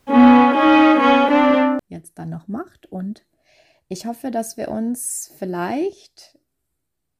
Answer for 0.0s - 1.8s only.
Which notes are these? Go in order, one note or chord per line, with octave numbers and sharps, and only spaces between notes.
B3 C#4
C#4 D#4
B3 C#4
C4 D4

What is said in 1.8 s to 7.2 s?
jetzt dann noch macht. Und ich hoffe, dass wir uns vielleicht